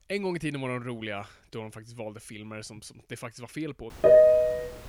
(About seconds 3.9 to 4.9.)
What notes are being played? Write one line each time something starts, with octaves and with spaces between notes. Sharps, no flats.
B4 D#5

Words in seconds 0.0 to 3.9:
En gång i tiden var de roliga, då de faktiskt valde filmer som, som det faktiskt var fel på.